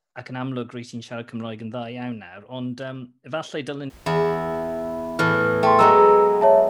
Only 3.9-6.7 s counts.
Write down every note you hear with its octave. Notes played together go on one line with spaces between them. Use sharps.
E2 E4
A2 E3 F6
A3 G5 C6
F#3 G#3 B3 B4 A#5 E6
C#5 E5 A5